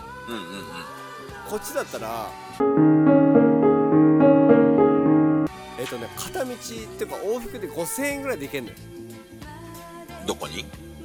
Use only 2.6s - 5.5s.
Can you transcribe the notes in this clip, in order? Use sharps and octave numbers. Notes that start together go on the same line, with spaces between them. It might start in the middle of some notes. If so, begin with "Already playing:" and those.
Already playing: A#3 C#4 G#4
D#3
C#4
A#3
G#4
D#3
C#4
A#3
G#4
D#3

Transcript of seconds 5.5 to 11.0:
えっとね片道っていうか往復で5000円ぐらいで行けんのよ。どこに？